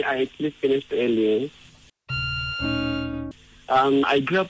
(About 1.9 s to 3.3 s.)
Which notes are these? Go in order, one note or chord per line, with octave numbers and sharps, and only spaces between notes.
D1 C3 F6
D1 A#2 A3 C#4 D#4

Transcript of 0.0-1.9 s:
I actually finished early?